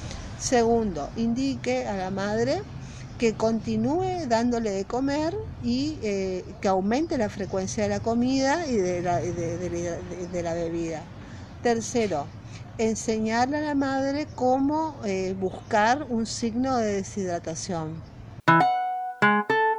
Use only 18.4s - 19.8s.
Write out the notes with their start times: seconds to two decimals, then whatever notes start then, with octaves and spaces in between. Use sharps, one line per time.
18.48 E3
18.60 F#5
19.22 G#3
19.50 A4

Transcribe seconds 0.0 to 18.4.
Segundo, indique a la madre que continúe dándole de comer y eh, que aumente la frecuencia de la comida y de la bebida. Tercero, enseñarle a la madre cómo eh, buscar un signo de deshidratación.